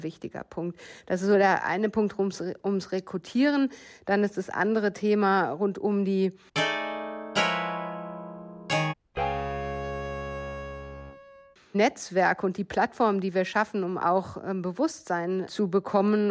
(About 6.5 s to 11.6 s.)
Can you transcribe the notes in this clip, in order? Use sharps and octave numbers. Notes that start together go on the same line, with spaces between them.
A3 D#4 G#4 A4 D5
F3 G#3 E4 A#4 B4 C#5
D#3 G#4 C#5
C#2 G#4 B4 C#5 F5 G5 G#5